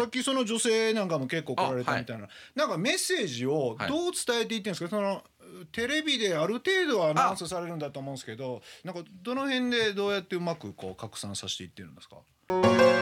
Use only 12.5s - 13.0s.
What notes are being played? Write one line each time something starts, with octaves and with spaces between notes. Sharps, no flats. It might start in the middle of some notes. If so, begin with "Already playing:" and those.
Already playing: F#3
A#2 C#5
C5